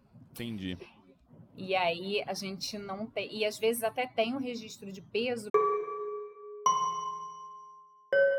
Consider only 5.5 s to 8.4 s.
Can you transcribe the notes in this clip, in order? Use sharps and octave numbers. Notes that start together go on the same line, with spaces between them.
G#4
C6
C#5